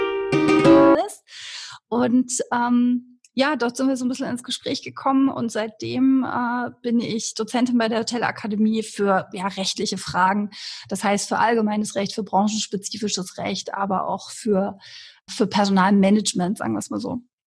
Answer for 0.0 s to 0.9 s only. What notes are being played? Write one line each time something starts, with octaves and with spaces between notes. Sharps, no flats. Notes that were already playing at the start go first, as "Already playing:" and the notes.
Already playing: G4 A#4
D#4 G4
D#4 G4
D#4
C#4 E4